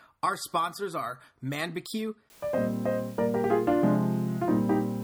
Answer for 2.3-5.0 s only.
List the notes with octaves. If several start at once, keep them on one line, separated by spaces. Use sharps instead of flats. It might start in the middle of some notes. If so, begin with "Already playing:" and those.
D5
A#2 G3 C4 C5 D#5
C5 D#5
A#2 G3 A#3 A#4 D5
G4 A#4
G4
F4 G#4
D4 F4
C3 F3 G#3
F4
A#2 G3 C4 D#4
D#4 G4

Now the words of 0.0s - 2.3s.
Our sponsors are ManBBQ